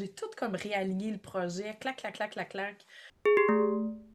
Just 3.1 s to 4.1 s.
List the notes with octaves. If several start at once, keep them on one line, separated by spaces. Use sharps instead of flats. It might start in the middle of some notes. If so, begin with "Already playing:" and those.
G#4
G4
A3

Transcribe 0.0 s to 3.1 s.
J'ai tout comme réaligné le projet, clac, clac, clac, clac, clac.